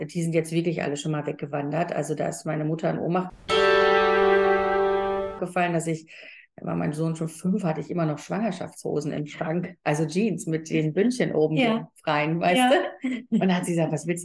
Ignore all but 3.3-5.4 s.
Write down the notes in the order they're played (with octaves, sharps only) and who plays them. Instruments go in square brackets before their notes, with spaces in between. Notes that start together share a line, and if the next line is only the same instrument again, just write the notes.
[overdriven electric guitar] G3 [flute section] F#4 G4 [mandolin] A4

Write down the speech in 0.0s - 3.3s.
Die sind jetzt wirklich alle schon mal weggewandert. Also da ist meine Mutter in Ohnmacht